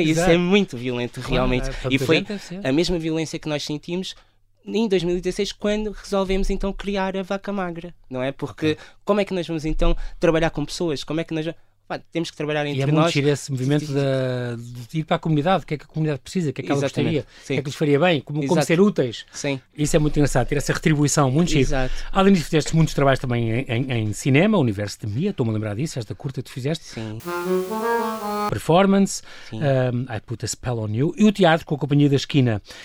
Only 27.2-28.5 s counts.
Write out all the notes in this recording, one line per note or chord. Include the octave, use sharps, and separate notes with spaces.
F3
F#3
A3
A#3
A3
G#3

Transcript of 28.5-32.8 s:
Performance, Sim. Um, I Put a Spell on You, e o teatro com a Companhia da Esquina.